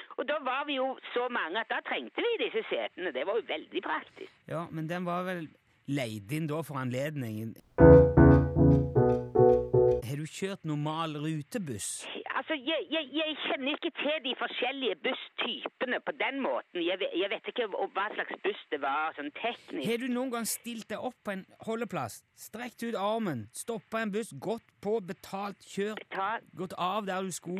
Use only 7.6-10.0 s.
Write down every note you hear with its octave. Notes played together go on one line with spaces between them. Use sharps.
E2 C#3 E3 B3
E2 C#3 E3 B3
E2 C#3 E3 B3
B2 B3 F#4 A4
B2 B3 F#4 A4
B2 B3 F#4 A4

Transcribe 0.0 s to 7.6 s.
Og da var vi jo så mange at da trengte vi disse setene. Det var jo veldig praktisk. Ja, men den var vel leid inn da for anledningen.